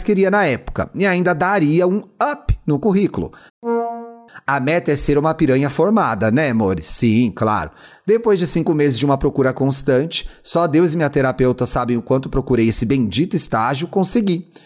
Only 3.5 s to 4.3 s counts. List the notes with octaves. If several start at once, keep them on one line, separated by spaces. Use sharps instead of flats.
A#3